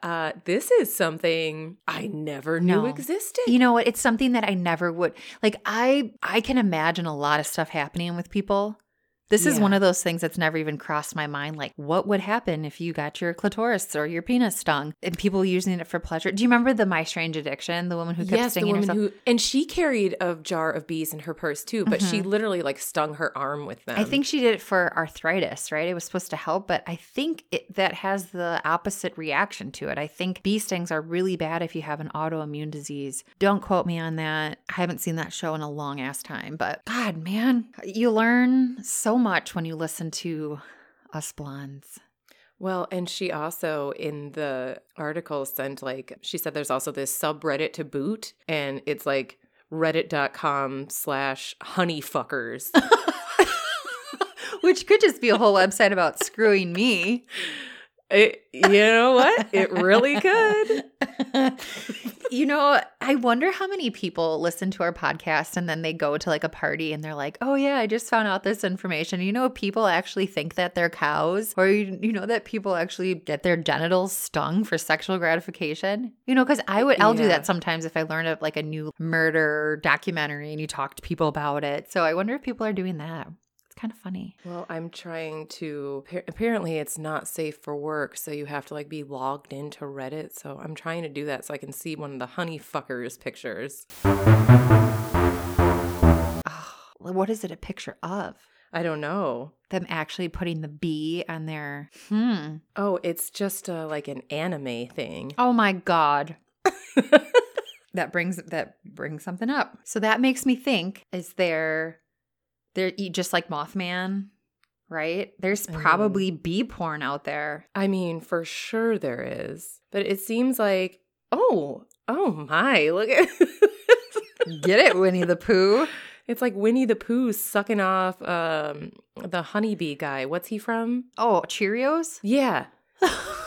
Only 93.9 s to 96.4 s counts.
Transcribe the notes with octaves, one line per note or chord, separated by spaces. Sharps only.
G2
A2
B2
A2
F2
F2
E2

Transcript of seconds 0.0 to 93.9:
Uh, this is something I never knew No. existed. you know what? It's something that I never would like. I I can imagine a lot of stuff happening with people. This is one of those things that's never even crossed my mind. Like, what would happen if you got your clitoris or your penis stung and people using it for pleasure? Do you remember the My Strange Addiction? The woman who kept yes, the woman herself. who and she carried a jar of bees in her purse too, but she literally like stung her arm with them. Mm-hmm. I think she did it for arthritis, right? It was supposed to help, but I think it, that has the opposite reaction to it. I think bee stings are really bad if you have an autoimmune disease. Don't quote me on that. I haven't seen that show in a long ass time, but God, man, you learn so much when you listen to us blondes. Well, and she also in the article sent like she said there's also this subreddit to boot, and it's like reddit.com slash honeyfuckers. Which could just be a whole website about screwing me. It, you know what? It really could. you know, I wonder how many people listen to our podcast and then they go to like a party and they're like, "Oh yeah, I just found out this information." You know, people actually think that they're cows, or you, you know that people actually get their genitals stung for sexual gratification. You know, because I would, I'll do that sometimes if I learn of like a new murder documentary and you talk to people about it. So I wonder if people are doing that. It's kind of funny. Well, I'm trying to. Apparently, it's not safe for work, so you have to like be logged into Reddit. So I'm trying to do that so I can see one of the honeyfuckers pictures.